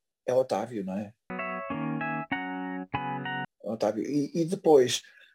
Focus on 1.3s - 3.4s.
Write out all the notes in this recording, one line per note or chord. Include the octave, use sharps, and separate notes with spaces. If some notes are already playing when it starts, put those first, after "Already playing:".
Already playing: F#3 B3
C#5 E5
D#3 A#3 C#4
E5 G#5
F#3 C#4 F#5 A#5
C#3 F#3 B3 G#5 B5
F#5 A#5